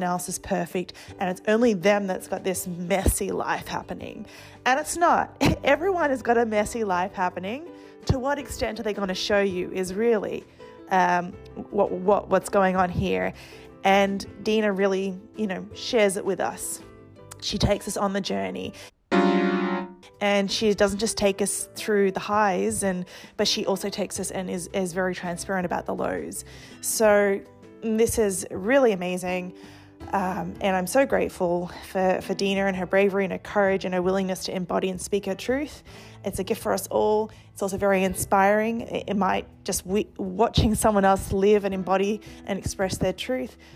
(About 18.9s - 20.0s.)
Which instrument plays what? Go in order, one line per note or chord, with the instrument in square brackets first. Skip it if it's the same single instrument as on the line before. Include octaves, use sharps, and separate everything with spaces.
[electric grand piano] F#3 G3 C#4 D4 F4